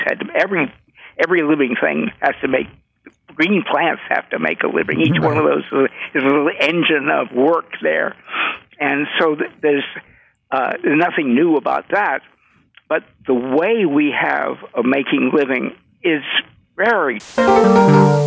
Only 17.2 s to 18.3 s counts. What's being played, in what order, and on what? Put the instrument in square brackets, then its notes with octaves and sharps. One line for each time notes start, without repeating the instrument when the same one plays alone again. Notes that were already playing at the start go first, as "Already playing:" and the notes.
[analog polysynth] A#3 [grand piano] C5
[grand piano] G4
A4
[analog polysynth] G3
[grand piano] A#4
[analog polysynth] D3
[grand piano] A#4